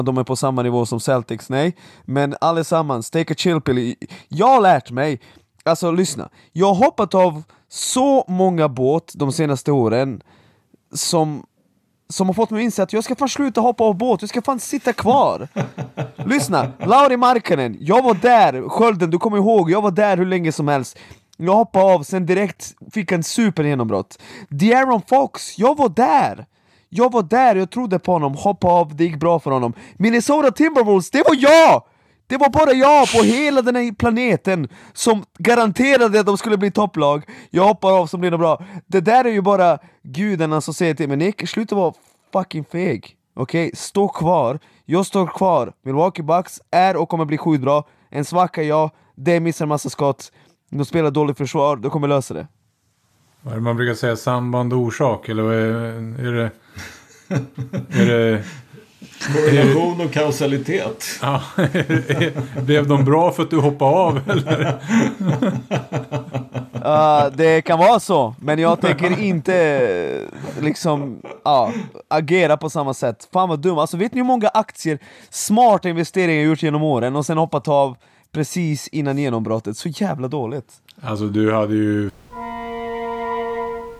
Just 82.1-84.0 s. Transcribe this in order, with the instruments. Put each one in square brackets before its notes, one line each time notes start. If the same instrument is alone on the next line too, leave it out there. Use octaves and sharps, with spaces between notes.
[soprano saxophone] A#3 [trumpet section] A#4 B5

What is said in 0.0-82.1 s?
att de är på samma nivå som Celtics, nej. Men allesammans, take a chill pill. Jag har lärt mig, alltså lyssna. Jag har hoppat av så många båt de senaste åren som som har fått mig att inse att jag ska fan sluta hoppa av båt, jag ska fan sitta kvar! Lyssna, Lauri Markkanen, jag var där, Skölden, du kommer ihåg, jag var där hur länge som helst Jag hoppade av, sen direkt fick en supergenombrott De'Aaron Fox, jag var där! Jag var där, jag trodde på honom, hoppade av, det gick bra för honom Minnesota Timberwolves, det var jag! Det var bara jag på hela den här planeten som garanterade att de skulle bli topplag. Jag hoppar av som blir det bra. Det där är ju bara gudarna som säger till mig Nick, sluta vara fucking feg. Okej, stå kvar. Jag står kvar. Milwaukee Bucks är och kommer bli sjukt bra. En svacka ja, det missar massa skott. De spelar dåligt försvar, de kommer lösa det. Vad är det man brukar säga? Samband och orsak? Eller vad är, är det... Är det... Korrelation och kausalitet. Ja, blev de bra för att du hoppade av eller? Uh, det kan vara så, men jag tänker inte liksom ja, agera på samma sätt. Fan vad dum, alltså vet ni hur många aktier, smarta investeringar jag gjort genom åren och sen hoppat av precis innan genombrottet? Så jävla dåligt. Alltså du hade ju